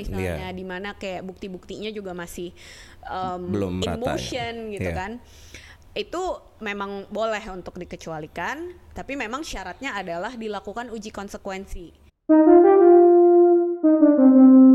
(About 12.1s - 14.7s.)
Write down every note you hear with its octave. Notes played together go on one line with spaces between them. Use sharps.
D#4
F4
G4
F4
D#4
D4
C4
C4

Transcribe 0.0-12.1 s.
misalnya Iya. di mana kayak bukti-buktinya juga masih em, Belum in rata ya. motion gitu Iya. kan itu memang boleh untuk dikecualikan tapi memang syaratnya adalah dilakukan uji konsekuensi